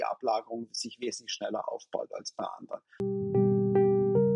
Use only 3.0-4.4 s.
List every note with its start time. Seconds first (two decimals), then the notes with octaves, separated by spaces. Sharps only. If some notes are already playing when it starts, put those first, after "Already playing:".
Already playing: B2 G3 G4
3.35 B2 G3 G4
3.75 G4
4.15 C#3 G3 A#4